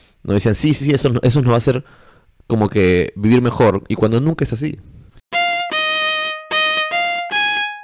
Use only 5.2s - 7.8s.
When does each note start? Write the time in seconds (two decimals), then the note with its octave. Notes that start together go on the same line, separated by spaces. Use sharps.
5.33 F5
5.72 D#5
6.52 D#5
6.92 F5
7.31 G#5